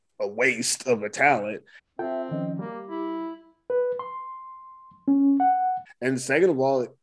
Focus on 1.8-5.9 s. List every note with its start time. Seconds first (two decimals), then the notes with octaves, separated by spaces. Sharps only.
1.99 C4 F4 A4 E5 G5
2.31 D#3 F3 C#4 D#5
2.59 G3 A#3 G4
2.90 E4
3.70 B4
3.99 C6
5.08 C#4
5.40 F#5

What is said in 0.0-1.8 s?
a waste of a talent.